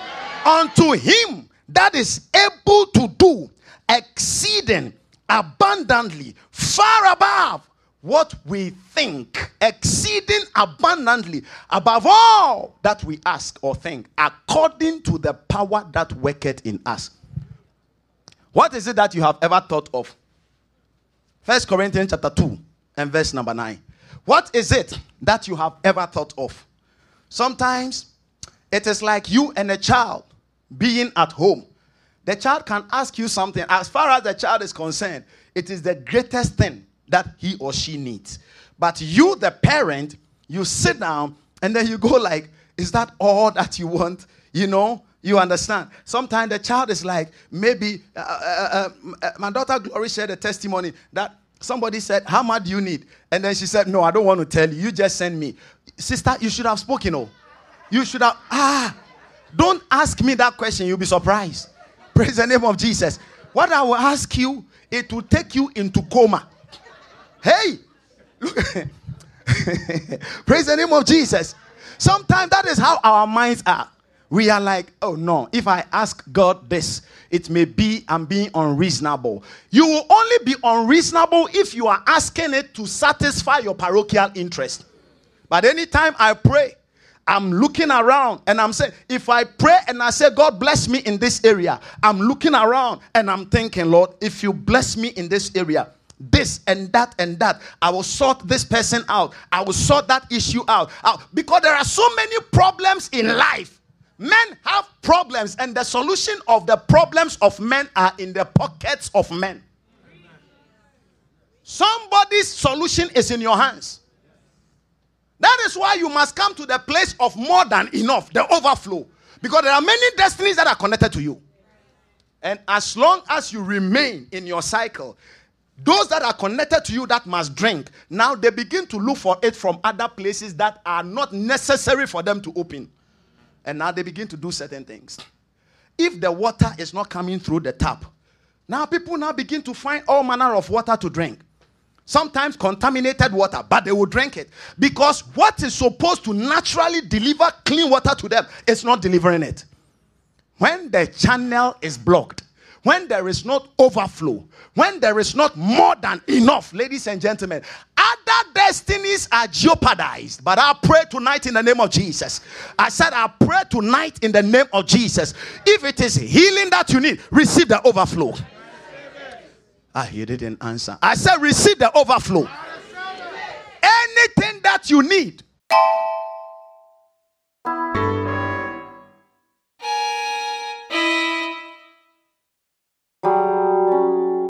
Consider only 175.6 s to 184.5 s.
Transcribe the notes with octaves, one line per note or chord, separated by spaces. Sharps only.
E5 G5 A5 C6
B3 E4
G2 A4 C#6
G#1 G3 C#5 C6
A#4 G#5
E4 D#5
F#3 G3 G#4
C#4 D5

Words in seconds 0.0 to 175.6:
Unto him that is able to do exceeding abundantly, far above what we think, exceeding abundantly above all that we ask or think, according to the power that worketh in us. What is it that you have ever thought of? First Corinthians chapter 2 and verse number 9. What is it that you have ever thought of? Sometimes it is like you and a child being at home. The child can ask you something. As far as the child is concerned, it is the greatest thing that he or she needs. But you, the parent, you sit down and then you go like, is that all that you want? You know, you understand. Sometimes the child is like, maybe uh, uh, uh, uh my daughter Glory shared a testimony that somebody said, How much do you need? And then she said, No, I don't want to tell you. You just send me. Sister, you should have spoken. Oh, you should have. Ah, don't ask me that question. You'll be surprised. Praise the name of Jesus. What I will ask you, it will take you into coma. Hey, look. Praise the name of Jesus. Sometimes that is how our minds are. We are like, oh no, if I ask God this, it may be I'm being unreasonable. You will only be unreasonable if you are asking it to satisfy your parochial interest. But anytime I pray, I'm looking around and I'm saying, if I pray and I say, God bless me in this area, I'm looking around and I'm thinking, Lord, if you bless me in this area, this and that and that. I will sort this person out. I will sort that issue out. out. Because there are so many problems in life. Men have problems, and the solution of the problems of men are in the pockets of men. Somebody's solution is in your hands. That is why you must come to the place of more than enough, the overflow. Because there are many destinies that are connected to you. And as long as you remain in your cycle, those that are connected to you that must drink, now they begin to look for it from other places that are not necessary for them to open. And now they begin to do certain things. If the water is not coming through the tap, now people now begin to find all manner of water to drink. Sometimes contaminated water, but they will drink it because what is supposed to naturally deliver clean water to them is not delivering it. When the channel is blocked, when there is not overflow, when there is not more than enough, ladies and gentlemen, other destinies are jeopardized. But I pray tonight in the name of Jesus. I said, I pray tonight in the name of Jesus. If it is healing that you need, receive the overflow. Ah, he didn't answer. I said, receive the overflow. Anything that you need,